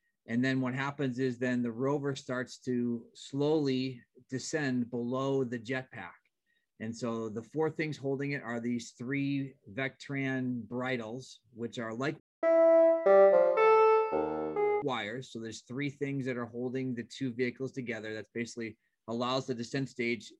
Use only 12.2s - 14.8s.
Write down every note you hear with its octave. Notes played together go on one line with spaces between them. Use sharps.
E4
G3
F3
A4
D#2
G#4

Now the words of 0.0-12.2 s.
And then what happens is then the rover starts to slowly descend below the jetpack. And so the four things holding it are these three Vectran bridles, which are like